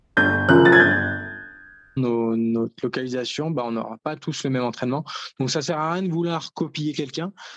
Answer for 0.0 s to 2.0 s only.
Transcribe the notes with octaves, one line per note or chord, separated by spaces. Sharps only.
G1 G6
F#2 C#3 F3 F#6
A6
G#6
G1 G6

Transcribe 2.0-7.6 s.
nos, notre localisation, bah, on n'aura pas tous le même entraînement. Donc ça sert à rien de vouloir copier quelqu'un,